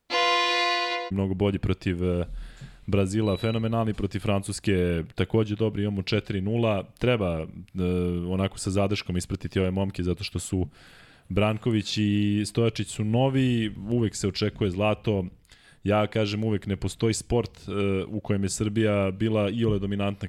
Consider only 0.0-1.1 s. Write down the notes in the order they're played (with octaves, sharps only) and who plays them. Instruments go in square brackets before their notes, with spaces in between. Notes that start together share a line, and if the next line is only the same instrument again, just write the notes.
[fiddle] F4 B4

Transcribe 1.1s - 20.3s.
mnogo bolji protiv e, Brazila fenomenalni, protiv Francuske takođe dobri, imamo 4-0. Treba e, onako sa zadrškom ispratiti ove momke zato što su Branković i Stojačić su novi, uvek se očekuje zlato, ja kažem uvek ne postoji sport uh, u kojem je Srbija bila i ole dominantna